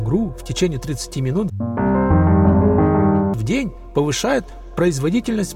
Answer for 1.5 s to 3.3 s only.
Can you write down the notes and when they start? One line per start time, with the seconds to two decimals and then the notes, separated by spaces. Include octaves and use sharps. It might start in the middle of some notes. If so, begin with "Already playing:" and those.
Already playing: G2
1.60 A#2
1.77 C2
1.94 C4
2.10 F2 D#3
2.27 G2
2.44 G#1
2.61 G#3
2.78 D#3
2.95 G2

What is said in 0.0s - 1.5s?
игру в течение 30 минут